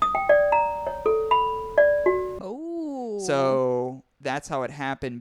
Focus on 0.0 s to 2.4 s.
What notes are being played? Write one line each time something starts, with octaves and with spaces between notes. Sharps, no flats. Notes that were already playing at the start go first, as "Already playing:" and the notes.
D#6
G5
D5
A#5
C#5
A4
B5
D5
F#4